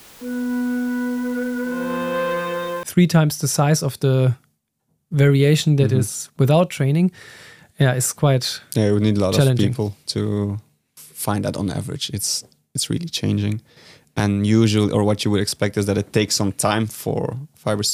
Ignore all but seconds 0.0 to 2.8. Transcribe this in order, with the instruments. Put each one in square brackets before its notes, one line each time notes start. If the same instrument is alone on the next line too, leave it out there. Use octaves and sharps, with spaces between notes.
[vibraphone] B3 [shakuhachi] B4
[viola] F3 C5